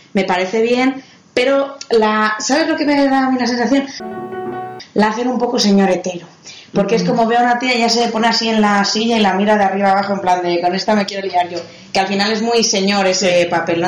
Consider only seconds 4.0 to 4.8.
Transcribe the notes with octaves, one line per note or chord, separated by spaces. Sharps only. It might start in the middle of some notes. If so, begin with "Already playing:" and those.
Already playing: F#3 A3 F#4
F#4
B2
F#4
B2
F#4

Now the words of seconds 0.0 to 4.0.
Me parece bien, pero la, ¿sabes lo que me da a mí la sensación?